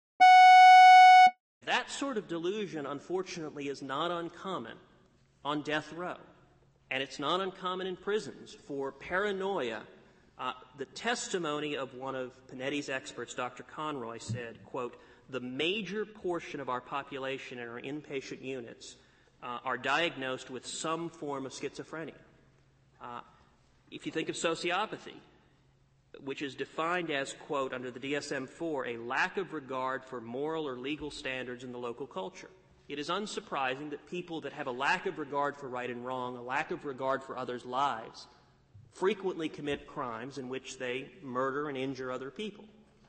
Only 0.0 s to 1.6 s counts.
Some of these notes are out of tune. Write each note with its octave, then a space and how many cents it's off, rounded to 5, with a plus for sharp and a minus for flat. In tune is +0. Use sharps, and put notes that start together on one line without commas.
F#5 +0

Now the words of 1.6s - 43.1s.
That sort of delusion, unfortunately, is not uncommon on death row. And it's not uncommon in prisons for paranoia uh, the testimony of one of Panetti's experts, Dr. Conroy, said, quote, the major portion of our population in our inpatient units uh, are diagnosed with some form of schizophrenia. Uh, if you think of sociopathy, which is defined as, quote, under the DSM-4, a lack of regard for moral or legal standards in the local culture. It is unsurprising that people that have a lack of regard for right and wrong, a lack of regard for others' lives, frequently commit crimes in which they murder and injure other people.